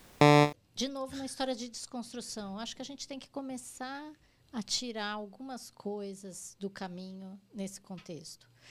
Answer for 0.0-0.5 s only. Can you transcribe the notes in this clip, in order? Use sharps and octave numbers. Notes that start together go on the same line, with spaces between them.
D3